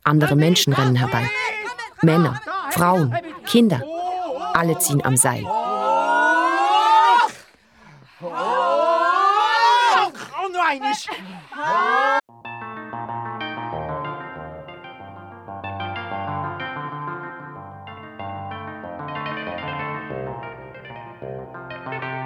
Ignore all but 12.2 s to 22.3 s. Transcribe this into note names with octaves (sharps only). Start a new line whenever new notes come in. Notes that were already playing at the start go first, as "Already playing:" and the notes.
A#2
A#2 A5
A3
D#4
A#2
A#2
A3
D#4 G5
A#2
D#2
D3
F3 F5
C4
D#2
D3
F3 F5
C4 G5
G2
F3
A#3
G2
G2 A5
F3 G5
A#3 F5
G2
D3
F3
C4 G5
D3
D3
F3
C4
D3
G2
D3
A3 F5
D#4
G2 F5
D3
A3 G5
D#4
F2
D3
D#5
A3 F5
D#5
D#4
D5
F2 D#5
F5
D3
C5
A3 A4
D#4
C2
A#2
F3 A#4
C2
C2 C5
D5
A#2
D#5
F3
C2
C3
F3
C4 D#5
C3
A4
C3 G4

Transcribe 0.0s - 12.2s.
Andere Menschen rennen herbei. Männer, Frauen, Kinder. Alle ziehen am Seil.